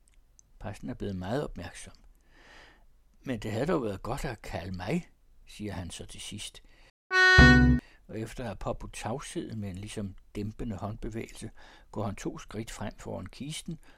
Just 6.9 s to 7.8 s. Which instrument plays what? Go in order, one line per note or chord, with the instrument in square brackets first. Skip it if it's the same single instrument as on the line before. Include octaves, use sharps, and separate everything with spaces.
[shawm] F#4
[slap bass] C2 D3 B3